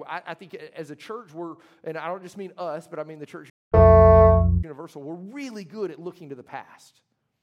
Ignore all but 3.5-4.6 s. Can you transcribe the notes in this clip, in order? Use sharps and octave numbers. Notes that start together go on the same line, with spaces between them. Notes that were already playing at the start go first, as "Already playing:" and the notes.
B1 F2 A3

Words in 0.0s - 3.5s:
I, I think as a church we're and i don't just mean us but i mean the church